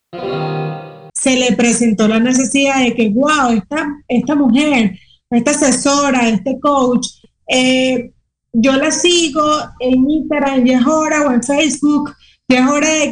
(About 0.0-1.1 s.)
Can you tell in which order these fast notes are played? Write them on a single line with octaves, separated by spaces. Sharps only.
F3 B3 G3 C#4 D#3